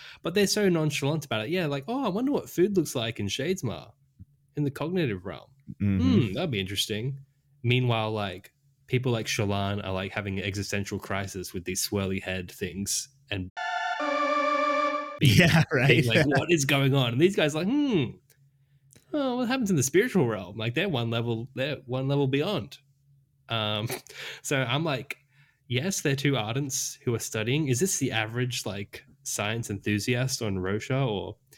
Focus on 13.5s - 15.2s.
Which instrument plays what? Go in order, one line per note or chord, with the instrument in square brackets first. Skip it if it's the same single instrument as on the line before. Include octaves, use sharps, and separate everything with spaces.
[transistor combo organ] F5 F#5 A5
C#4 D4 D5